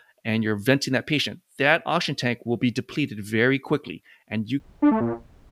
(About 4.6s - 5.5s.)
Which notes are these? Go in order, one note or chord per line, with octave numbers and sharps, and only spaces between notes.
D4
A3
A#2